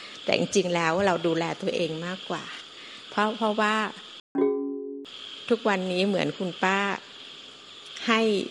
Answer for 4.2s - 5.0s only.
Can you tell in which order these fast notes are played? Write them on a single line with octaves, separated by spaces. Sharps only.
C#4 F#4 G#4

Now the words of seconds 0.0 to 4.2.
แต่จริงๆแล้วเราดูแลตัวเองมากกว่าเพราะเพราะว่า